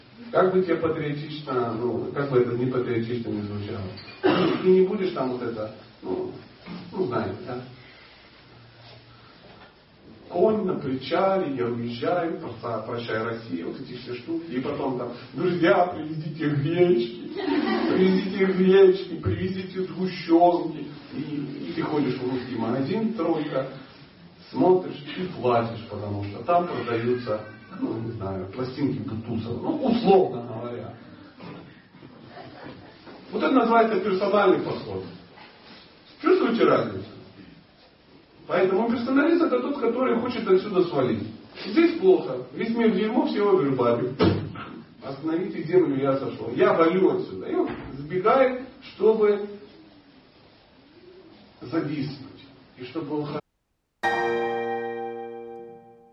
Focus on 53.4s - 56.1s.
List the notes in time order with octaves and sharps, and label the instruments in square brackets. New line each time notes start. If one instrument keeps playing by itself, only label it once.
[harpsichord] A#2 [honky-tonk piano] G5 A#6